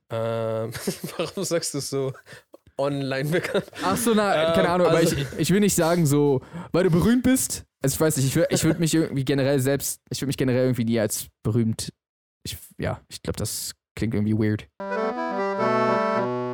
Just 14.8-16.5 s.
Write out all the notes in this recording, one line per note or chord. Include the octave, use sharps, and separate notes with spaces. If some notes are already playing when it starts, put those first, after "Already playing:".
Already playing: G3
B4
A3 A4
B3
E4
G3
G4
B2 A3 A4
G3
B2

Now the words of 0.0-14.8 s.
Ähm, warum sagst du es so online bekannt? Ach so, na, Ähm, keine Ahnung, aber also- ich, ich will nicht sagen so, weil du berühmt bist. Also ich weiß nicht, ich würde ich würd mich irgendwie generell selbst, ich würde mich generell irgendwie nie als berühmt, ich, ja, ich glaube, das klingt irgendwie weird.